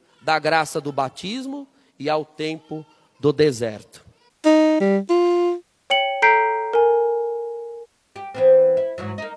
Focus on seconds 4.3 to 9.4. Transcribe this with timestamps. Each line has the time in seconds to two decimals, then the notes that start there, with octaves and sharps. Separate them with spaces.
4.45 D#4
4.80 G3
5.10 F4
5.90 C#5 G5 C#7 F#7
6.22 A4 A#5 G6 B6 C7 D7
6.73 A#4 G#5
8.16 G4
8.34 E3 B3 C4
8.77 E4
8.98 G#2 E3 F#3
9.18 A#3 D#4